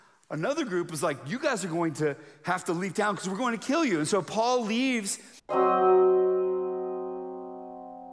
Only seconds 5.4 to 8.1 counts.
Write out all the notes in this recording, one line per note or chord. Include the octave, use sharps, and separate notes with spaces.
F#3 C4 D#5 C6